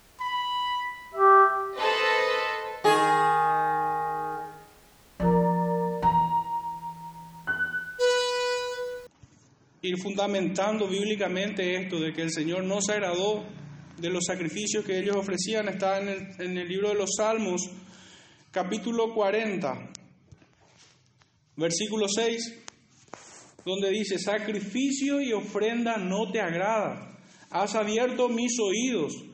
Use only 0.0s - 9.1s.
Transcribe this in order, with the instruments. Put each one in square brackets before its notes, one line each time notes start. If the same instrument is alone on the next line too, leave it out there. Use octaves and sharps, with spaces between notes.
[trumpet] B5
[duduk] G4 [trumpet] E5
[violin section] A4 B4 C5 D#5
[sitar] D#3 G#4
[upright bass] F3 A#3 [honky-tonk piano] A#4 D5
[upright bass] E3 [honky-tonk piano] A#5
[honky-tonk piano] F#6
[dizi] B4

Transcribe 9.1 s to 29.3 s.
ir fundamentando bíblicamente esto de que el Señor no se agradó de los sacrificios que ellos ofrecían está en el, libro de los Salmos, capítulo 40, versículo 6 donde dice, sacrificio y ofrenda no te agrada, has abierto mis oídos,